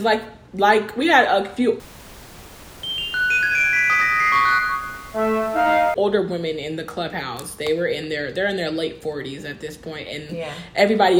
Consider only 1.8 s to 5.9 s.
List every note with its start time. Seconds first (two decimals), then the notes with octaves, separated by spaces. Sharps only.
2.83 G7
2.98 F7
3.14 F#6
3.30 D#7
3.43 G#6
3.55 D7
3.73 B6
3.90 D#6
4.01 A#6
4.20 C7
4.32 C#6
4.45 F#6
5.15 A3 E5
5.55 D#4 F5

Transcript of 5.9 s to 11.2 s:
older women in the clubhouse. They were in their they're in their late forties at this point, and Yeah. everybody